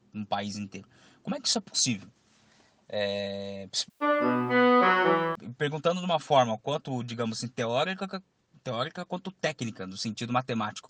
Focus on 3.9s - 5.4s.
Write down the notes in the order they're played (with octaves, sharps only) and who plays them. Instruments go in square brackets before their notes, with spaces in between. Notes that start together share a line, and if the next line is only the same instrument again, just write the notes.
[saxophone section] D4
B2
B3
F#3
E3